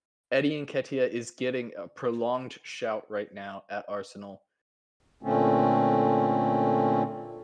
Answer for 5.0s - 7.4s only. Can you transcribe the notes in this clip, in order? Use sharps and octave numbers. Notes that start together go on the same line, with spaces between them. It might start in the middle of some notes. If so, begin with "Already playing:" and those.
A#2 D3 A3 C4 C#4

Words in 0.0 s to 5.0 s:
Eddie Nketiah is getting a prolonged shout right now at Arsenal